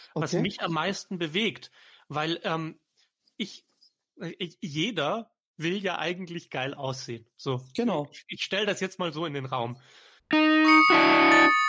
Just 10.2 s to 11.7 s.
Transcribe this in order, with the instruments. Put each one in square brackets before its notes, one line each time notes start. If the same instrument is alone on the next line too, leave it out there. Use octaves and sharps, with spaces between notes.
[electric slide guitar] D#4
[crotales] C#6 D#6 C#7
[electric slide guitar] D4 E4 F#4
[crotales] A6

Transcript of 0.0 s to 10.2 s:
was okay. mich am meisten bewegt, weil ähm, ich, ich jeder will ja eigentlich geil aussehen. So, genau. Ich, ich stelle das jetzt mal so in den Raum.